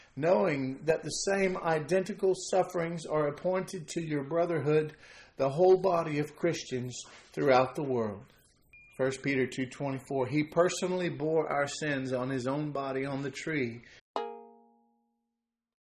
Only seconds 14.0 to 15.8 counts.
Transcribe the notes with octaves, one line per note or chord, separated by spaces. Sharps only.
A#3 G#4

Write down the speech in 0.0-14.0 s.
knowing that the same identical sufferings are appointed to your brotherhood, the whole body of Christians throughout the world. 1 Peter 2:24 He personally bore our sins on his own body on the tree